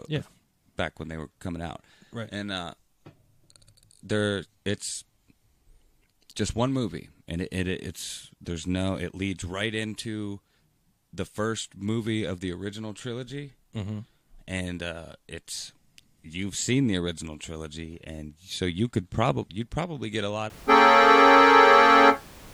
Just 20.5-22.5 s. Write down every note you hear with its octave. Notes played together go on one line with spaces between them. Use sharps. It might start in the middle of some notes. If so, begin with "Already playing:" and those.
A#3 C#4 G#4 A4 G5